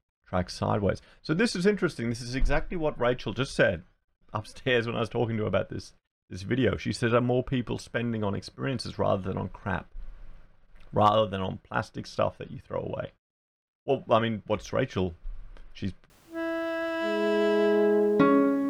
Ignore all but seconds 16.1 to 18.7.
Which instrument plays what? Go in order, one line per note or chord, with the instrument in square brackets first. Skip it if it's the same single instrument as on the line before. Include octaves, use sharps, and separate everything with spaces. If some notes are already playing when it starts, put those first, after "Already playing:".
[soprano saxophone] E4
[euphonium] G#3
[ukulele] C#4